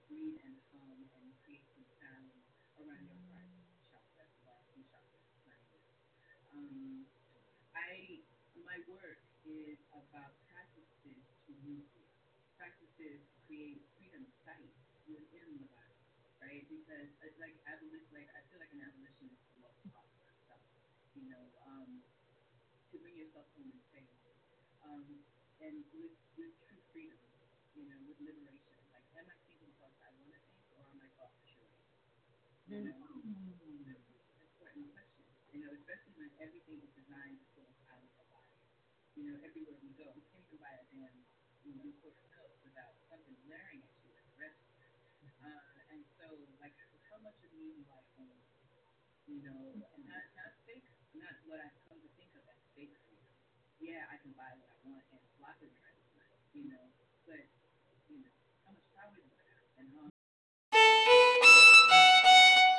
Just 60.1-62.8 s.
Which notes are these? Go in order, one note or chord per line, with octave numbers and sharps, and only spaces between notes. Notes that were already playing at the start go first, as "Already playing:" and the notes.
A4
B4
E6
F#5
F#5